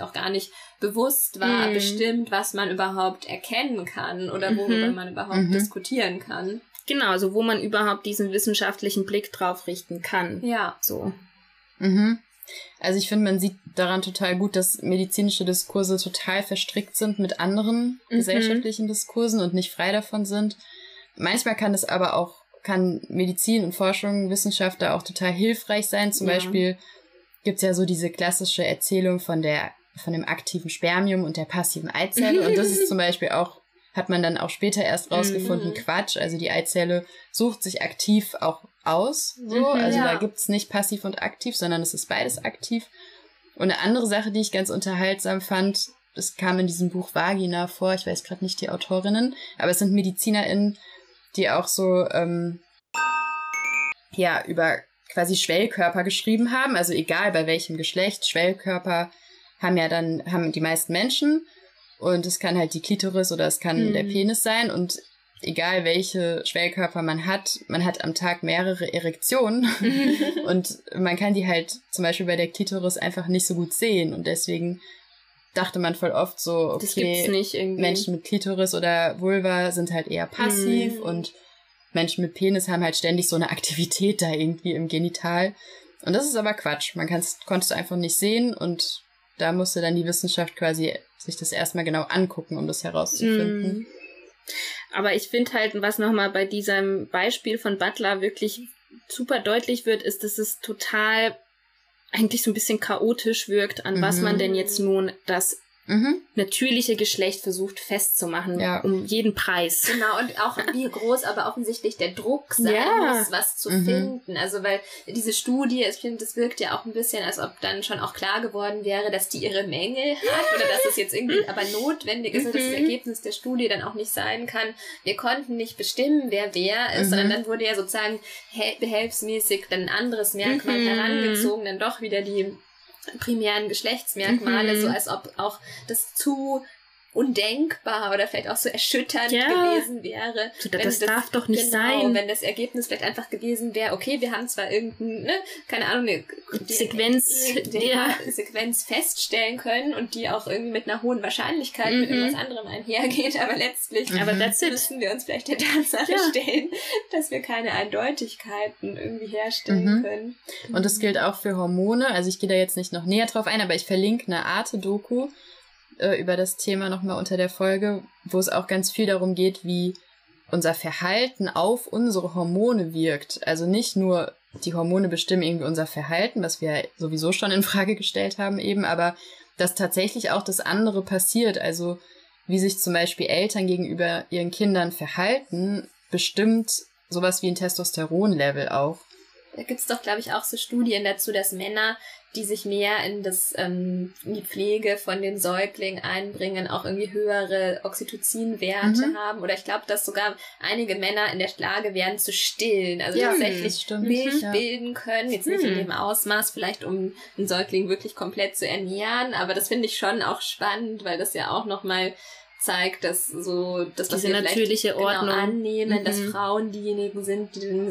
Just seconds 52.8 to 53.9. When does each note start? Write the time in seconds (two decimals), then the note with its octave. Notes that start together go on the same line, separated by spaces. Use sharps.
52.94 A#5 D#6 G6 E7
53.54 C#7
53.64 D7
53.74 D#7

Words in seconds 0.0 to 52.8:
auch gar nicht bewusst war, mhm. bestimmt, was man überhaupt erkennen kann oder worüber mhm. man überhaupt mhm. diskutieren kann. Genau, also wo man überhaupt diesen wissenschaftlichen Blick drauf richten kann. Ja. So. Mhm. Also ich finde, man sieht daran total gut, dass medizinische Diskurse total verstrickt sind mit anderen mhm. gesellschaftlichen Diskursen und nicht frei davon sind. Manchmal kann es aber auch, kann Medizin und Forschung, Wissenschaft da auch total hilfreich sein. Zum ja. Beispiel gibt's ja so diese klassische Erzählung von der, von dem aktiven Spermium und der passiven Eizelle. und das ist zum Beispiel auch hat man dann auch später erst rausgefunden, mhm. Quatsch. Also die Eizelle sucht sich aktiv auch aus. So. Mhm, also ja. da gibt's nicht passiv und aktiv, sondern es ist beides aktiv. Und eine andere Sache, die ich ganz unterhaltsam fand, das kam in diesem Buch Vagina vor, ich weiß gerade nicht die Autorinnen, aber es sind MedizinerInnen, die auch so ähm,